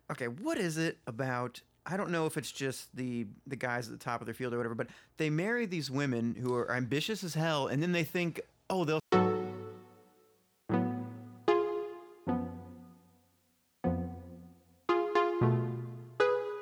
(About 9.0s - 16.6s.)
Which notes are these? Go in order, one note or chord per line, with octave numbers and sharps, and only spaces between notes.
G#2 F#3 B3 F#4 A4
A2 F#3 B3
F4 G#4
F#2 F3 B3
F2 F3 B3
F4 G#4
F4 G#4
B2 A3
G#4 B4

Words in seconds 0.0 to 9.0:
Okay, what is it about I don't know if it's just the the guys at the top of their field or whatever, but they marry these women who are ambitious as hell, and then they think, oh, they'll